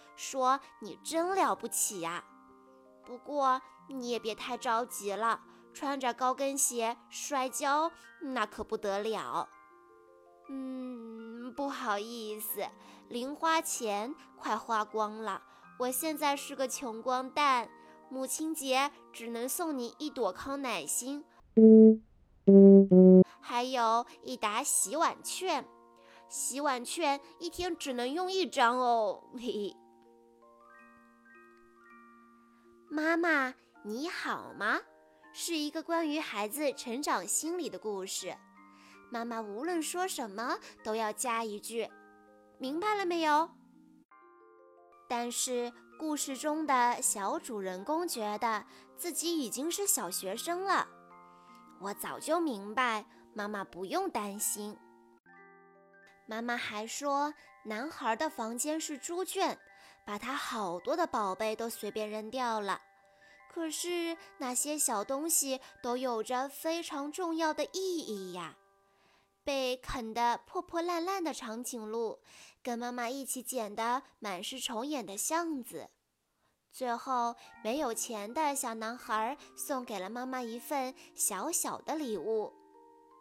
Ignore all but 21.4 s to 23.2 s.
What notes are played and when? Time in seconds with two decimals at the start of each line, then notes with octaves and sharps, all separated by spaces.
21.57 A3
22.48 G3
22.92 F#3